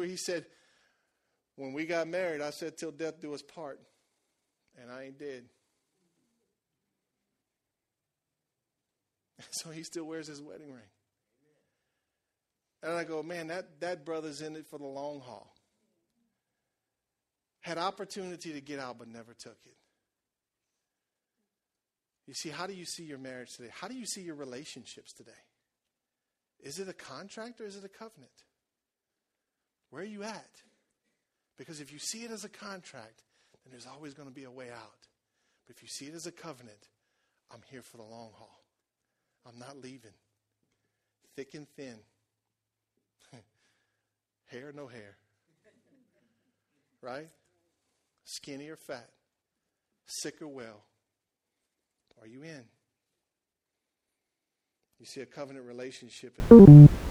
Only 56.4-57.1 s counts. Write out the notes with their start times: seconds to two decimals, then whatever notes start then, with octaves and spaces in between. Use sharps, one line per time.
56.51 A#3
56.59 G3
56.68 D3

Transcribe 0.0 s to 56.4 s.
her. He said, When we got married, I said, Till death do us part. And I ain't dead. So he still wears his wedding ring. And I go, man, that, that brother's in it for the long haul. Had opportunity to get out, but never took it. You see, how do you see your marriage today? How do you see your relationships today? Is it a contract or is it a covenant? Where are you at? Because if you see it as a contract, then there's always going to be a way out. But if you see it as a covenant, I'm here for the long haul. I'm not leaving. Thick and thin. hair, no hair. Right? Skinny or fat. Sick or well. Are you in? You see, a covenant relationship